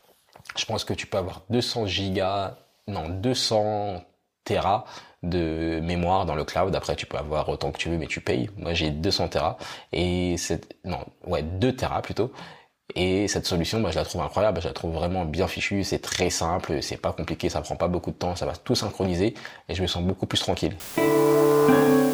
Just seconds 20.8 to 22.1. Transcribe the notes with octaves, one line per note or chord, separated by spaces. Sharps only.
D3 E4
C4 C#5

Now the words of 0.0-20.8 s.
je pense que tu peux avoir 200 gigas, non 200 Tera de mémoire dans le cloud. Après, tu peux avoir autant que tu veux, mais tu payes. Moi, j'ai 200 Tera et c'est non, ouais, 2 Tera plutôt. Et cette solution, bah, je la trouve incroyable, je la trouve vraiment bien fichue, c'est très simple, c'est pas compliqué, ça prend pas beaucoup de temps, ça va tout synchroniser et je me sens beaucoup plus tranquille.